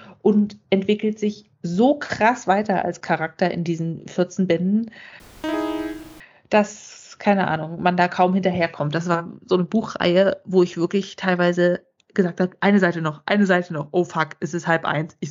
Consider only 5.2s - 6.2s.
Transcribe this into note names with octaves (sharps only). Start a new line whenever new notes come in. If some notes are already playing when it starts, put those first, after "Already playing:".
D#4 E4 G#4